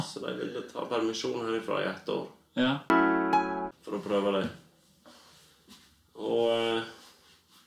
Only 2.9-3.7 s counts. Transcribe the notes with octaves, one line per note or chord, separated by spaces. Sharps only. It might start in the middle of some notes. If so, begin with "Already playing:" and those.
Already playing: F#3 A3 C#4 E4
G#5